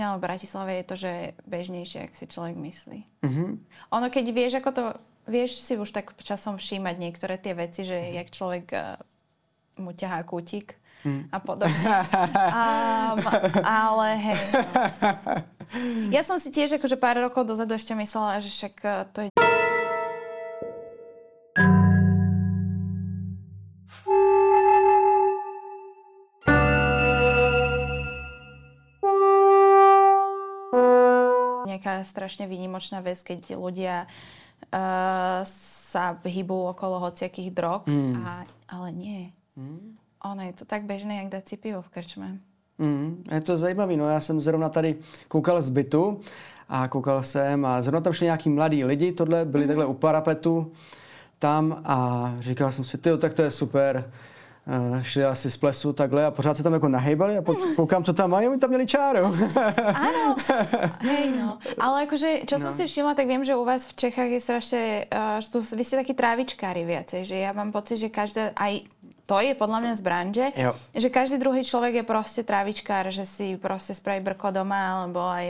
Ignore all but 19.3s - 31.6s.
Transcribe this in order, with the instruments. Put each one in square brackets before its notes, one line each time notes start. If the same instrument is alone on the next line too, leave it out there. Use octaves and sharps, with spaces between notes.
[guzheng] A4 E5 [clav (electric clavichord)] A#4
[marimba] G2 D#3 F#3 G#6
[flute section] G4 G#5 A5
[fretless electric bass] C#2 [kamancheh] B3 [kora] D4 [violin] F6 E7
[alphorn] G4
B3